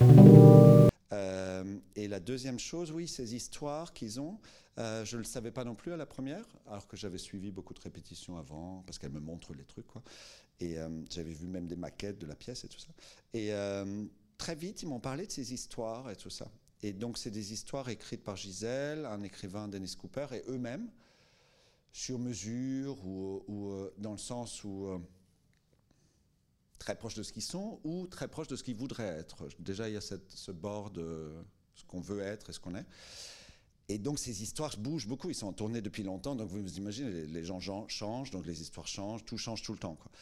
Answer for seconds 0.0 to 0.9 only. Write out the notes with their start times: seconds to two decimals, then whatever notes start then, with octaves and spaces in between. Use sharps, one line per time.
0.01 B2
0.09 D3
0.18 G3
0.26 D#3
0.35 B2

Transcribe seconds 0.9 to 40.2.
Euh, et la deuxième chose, oui, ces histoires qu'ils ont, euh, je ne le savais pas non plus à la première, alors que j'avais suivi beaucoup de répétitions avant, parce qu'elle me montre les trucs, quoi. Et euh, j'avais vu même des maquettes de la pièce et tout ça. Et très vite, ils m'ont parlé de ces histoires et tout ça. Et donc, c'est des histoires écrites par Gisèle, un écrivain, Dennis Cooper, et eux-mêmes, sur mesure, ou, ou dans le sens où très proches de ce qu'ils sont ou très proches de ce qu'ils voudraient être. Déjà, il y a ce bord de ce qu'on veut être et ce qu'on est. Et donc ces histoires bougent beaucoup, ils sont en tournée depuis longtemps, donc vous imaginez, les, gens changent, donc les histoires changent, tout change tout le temps.